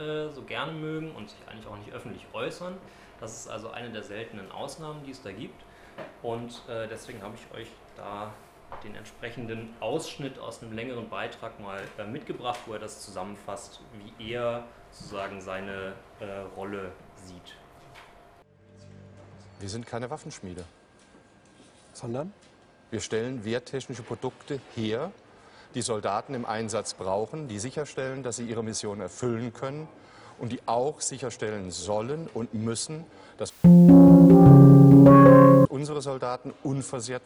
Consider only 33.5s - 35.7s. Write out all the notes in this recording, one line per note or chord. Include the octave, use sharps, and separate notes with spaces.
F3
C#4
E3
G4
C#3
C#4
C#5
C5